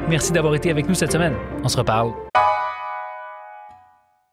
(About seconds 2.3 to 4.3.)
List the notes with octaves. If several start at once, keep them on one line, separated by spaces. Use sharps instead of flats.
D#5 F#5 G#5 B5 D6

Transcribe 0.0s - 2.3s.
Merci d'avoir été avec nous cette semaine. On se reparle